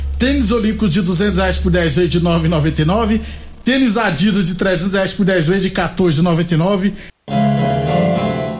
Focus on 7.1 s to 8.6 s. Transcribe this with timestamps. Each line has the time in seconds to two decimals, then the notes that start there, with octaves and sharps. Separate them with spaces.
7.28 C#2 C#3 E3
7.57 D#2 C#3 E3
7.86 G2 D3 F3 A3 D4
8.15 D2 C3 E3 A3 C4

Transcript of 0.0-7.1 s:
tênis olímpicos de 200 reais por 10 vezes de 9,99. Tênis Adidas de 300 reais por 10 vezes de 14,99.